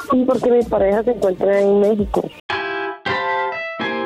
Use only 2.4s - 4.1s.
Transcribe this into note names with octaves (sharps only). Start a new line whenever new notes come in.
E4 F4 G4 G#5
G4 C5 F5 A5 B5
E5
A#3 E4 G4 C5 G#5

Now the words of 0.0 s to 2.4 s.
¿y porque mi pareja se encuentra en México?